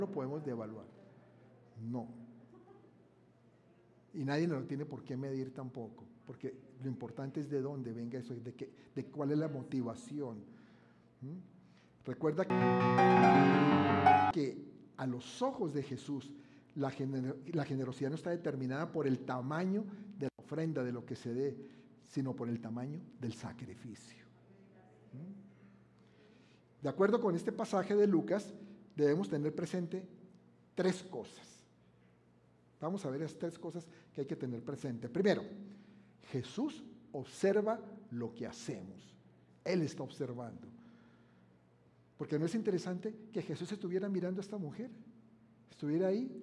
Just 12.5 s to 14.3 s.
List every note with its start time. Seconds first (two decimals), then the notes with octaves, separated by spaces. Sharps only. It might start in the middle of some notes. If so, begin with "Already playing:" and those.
Already playing: B2 F#3
12.61 B2
12.80 B2
12.98 F#3 G5
13.10 G#5
13.16 C#2
13.23 F5 G5
13.35 C#3
13.53 D3
13.71 G2
13.89 G2
14.06 F#5 G#5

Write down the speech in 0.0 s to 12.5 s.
lo podemos devaluar. No. Y nadie lo tiene por qué medir tampoco, porque lo importante es de dónde venga eso, de, qué, de cuál es la motivación. Recuerda